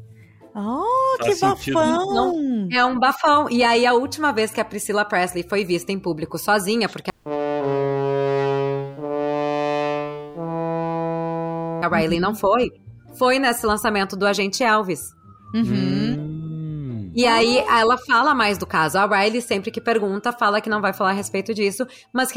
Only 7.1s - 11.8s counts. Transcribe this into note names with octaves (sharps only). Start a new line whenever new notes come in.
D3
C#3
D3
E3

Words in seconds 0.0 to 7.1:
Oh, que bafão! Então, é um bafão. E aí, a última vez que a Priscilla Presley foi vista em público sozinha, porque